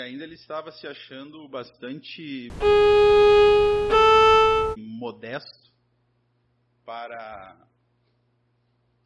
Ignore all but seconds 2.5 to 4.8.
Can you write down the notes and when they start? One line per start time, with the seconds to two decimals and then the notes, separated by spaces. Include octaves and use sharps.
2.62 G#4
3.90 A4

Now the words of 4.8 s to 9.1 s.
modesto para